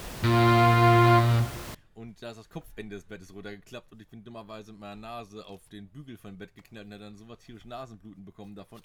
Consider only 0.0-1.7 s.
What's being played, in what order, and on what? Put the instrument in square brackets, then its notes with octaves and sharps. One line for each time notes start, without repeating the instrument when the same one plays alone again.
[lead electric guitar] A#2 [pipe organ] F4